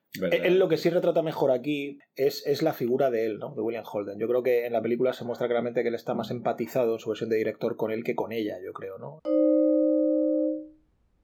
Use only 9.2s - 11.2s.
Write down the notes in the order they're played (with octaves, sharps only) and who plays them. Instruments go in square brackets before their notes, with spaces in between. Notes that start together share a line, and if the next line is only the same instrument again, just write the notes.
[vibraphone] D#4 C5 D5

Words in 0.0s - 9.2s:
él lo que sí retrata mejor aquí es, es, la figura de él, ¿no? De William Holden. Yo creo que en la película se muestra claramente que él está más empatizado en su versión de director con él que con ella, yo creo, ¿no?